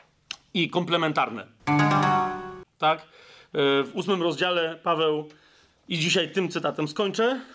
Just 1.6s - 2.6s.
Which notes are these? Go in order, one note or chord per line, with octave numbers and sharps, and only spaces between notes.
D3
G#3
G3
F#3